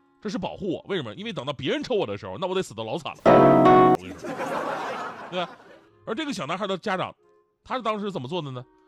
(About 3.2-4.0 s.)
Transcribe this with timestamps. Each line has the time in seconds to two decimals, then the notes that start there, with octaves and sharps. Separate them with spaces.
3.26 C#3 F#3 B3 D#4 E4
3.65 F#4